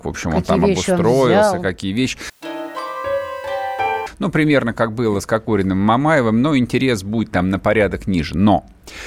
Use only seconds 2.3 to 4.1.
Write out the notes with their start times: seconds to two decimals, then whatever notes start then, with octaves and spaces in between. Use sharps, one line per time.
2.42 D#3 D4 E4 D#5
2.75 C5 E5 B5 C6 D6
3.04 C#5
3.44 G4 C#5 A5
3.79 A#3 A4 G5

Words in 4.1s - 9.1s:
Ну, примерно как было с Кокориным Мамаевым, но интерес будет там на порядок ниже. Но